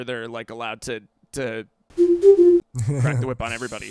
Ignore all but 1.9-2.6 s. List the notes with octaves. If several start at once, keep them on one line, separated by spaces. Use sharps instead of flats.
F4
G4
F4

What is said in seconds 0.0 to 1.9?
They're like allowed to to